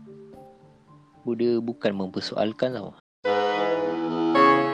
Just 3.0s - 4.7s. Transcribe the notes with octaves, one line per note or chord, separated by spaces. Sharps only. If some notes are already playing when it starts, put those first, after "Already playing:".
G#2 B4
E3
E2
E2
C#3 C#5